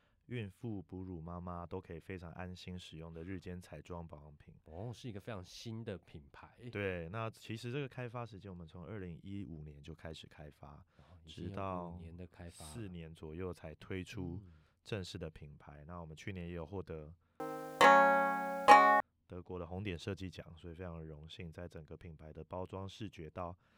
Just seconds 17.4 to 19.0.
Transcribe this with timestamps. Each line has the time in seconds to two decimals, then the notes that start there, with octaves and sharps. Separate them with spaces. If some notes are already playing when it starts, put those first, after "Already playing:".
Already playing: D#3 C4
17.81 F#3 A3 C#4
18.68 G#3 C#4 F#4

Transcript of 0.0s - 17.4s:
孕妇、哺乳妈妈都可以非常安心使用的日间彩妆保养品哦，是一个非常新的品牌。对，那其实这个开发时间，我们从二零一五年就开始开发，直到年的开发四年左右才推出正式的品牌。那我们去年也有获得